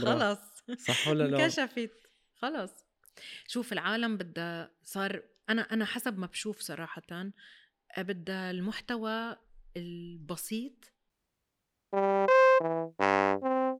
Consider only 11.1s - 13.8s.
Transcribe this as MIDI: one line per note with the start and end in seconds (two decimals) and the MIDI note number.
11.93 12.25 55
12.28 12.60 72
12.60 12.84 52
13.00 13.33 43
13.43 13.71 60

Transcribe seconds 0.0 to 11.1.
خلص. صح ولا لا؟ انكشفت. خلص. شوف العالم بدها صار أنا أنا حسب ما بشوف صراحة بدها المحتوى البسيط